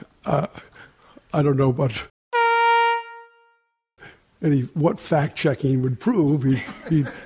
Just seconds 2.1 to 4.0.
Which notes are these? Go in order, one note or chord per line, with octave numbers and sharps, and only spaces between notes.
A#4